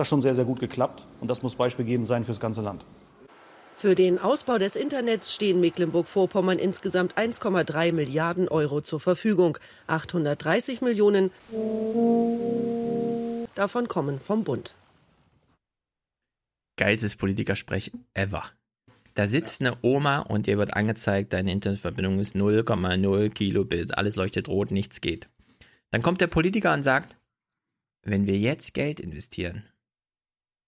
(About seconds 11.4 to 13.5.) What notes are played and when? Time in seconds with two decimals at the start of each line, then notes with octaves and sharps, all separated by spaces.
11.49 B2 G#3 A3
11.92 C#3 F3 G#3 A#3
12.35 C3 E3 G3 A#3
12.79 C3 D#3 G3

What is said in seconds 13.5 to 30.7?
davon kommen vom Bund. Geilstes Politikersprech ever. Da sitzt eine Oma und ihr wird angezeigt, deine Internetverbindung ist 0,0 Kilobit, alles leuchtet rot, nichts geht. Dann kommt der Politiker und sagt, wenn wir jetzt Geld investieren,